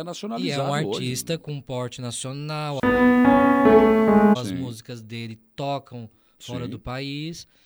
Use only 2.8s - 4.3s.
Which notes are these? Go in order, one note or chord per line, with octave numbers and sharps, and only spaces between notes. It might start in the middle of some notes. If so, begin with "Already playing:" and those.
B3
C#4
A3
G#3